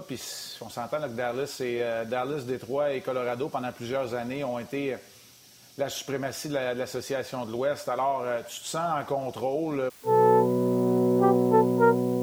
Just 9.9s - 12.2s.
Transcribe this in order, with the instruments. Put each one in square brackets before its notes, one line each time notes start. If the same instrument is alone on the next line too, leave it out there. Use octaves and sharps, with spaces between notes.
[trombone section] B2 F#3 B3 A4
G4
A4
A#4